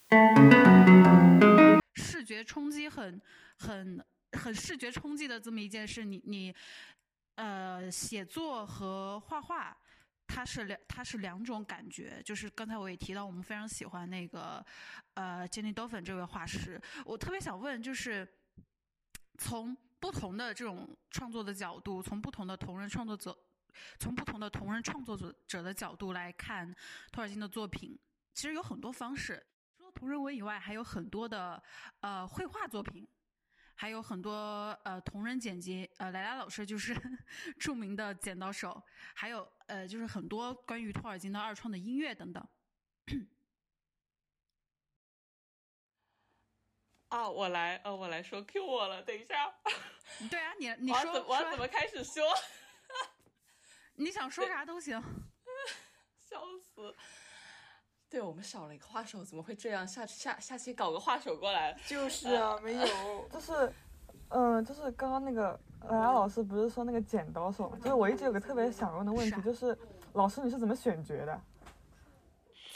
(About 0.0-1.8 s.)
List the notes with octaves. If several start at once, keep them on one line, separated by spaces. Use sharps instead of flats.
A3
C#3
B3
F#2
F#3
F2
G#3
D#4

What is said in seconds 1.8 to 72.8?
视觉冲击很很很视觉冲击的这么一件事，你你。呃，写作和画画，它是两，它是两种感觉。就是刚才我也提到，我们非常喜欢那个 呃，Jenny Dolphin 这位画师。我特别想问，就是从不同的这种创作的角度，从不同的同人创作者，从不同的同人创作者者的角度来看托尔金的作品，其实有很多方式。除了同人文以外，还有很多的呃绘画作品。还有很多呃同人剪辑，呃莱拉老师就是著名的剪刀手，还有呃就是很多关于托尔金的二创的音乐等等。啊，我来，呃，我来说，Q 我了，等一下。对啊，你 你说，我要怎么开始说？你想说啥都行。笑死。对我们少了一个画手，怎么会这样？下下下期搞个画手过来。就是啊，没有，就是，嗯，就是刚刚那个兰老师不是说那个剪刀手？就是我一直有个特别想问的问题，就是老师你是怎么选角的？